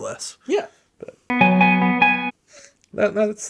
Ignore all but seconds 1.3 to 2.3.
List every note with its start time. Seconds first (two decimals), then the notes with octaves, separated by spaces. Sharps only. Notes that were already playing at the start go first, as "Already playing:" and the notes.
Already playing: B3
1.41 F#3 G#5
1.61 B3 G#5
1.82 B3
2.01 B3 G#5